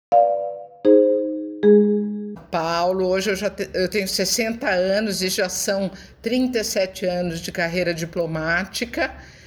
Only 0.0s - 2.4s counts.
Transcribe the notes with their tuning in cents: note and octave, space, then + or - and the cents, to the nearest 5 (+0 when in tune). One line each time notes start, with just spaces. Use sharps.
B4 +0 D5 +0 F5 +0
D#4 +0 G#4 +0 C5 +0
G#3 +0 G#4 +0